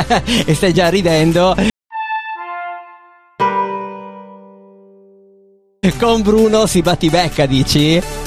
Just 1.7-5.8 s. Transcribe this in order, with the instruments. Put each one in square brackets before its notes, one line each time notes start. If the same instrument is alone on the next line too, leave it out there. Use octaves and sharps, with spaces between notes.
[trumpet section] A5
F4
[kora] G3 A#4 B4